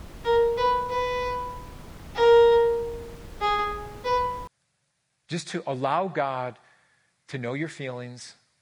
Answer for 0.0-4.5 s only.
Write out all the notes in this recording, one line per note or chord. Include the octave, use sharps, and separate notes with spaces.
A#4
B4
B4
A#4
G#4
B4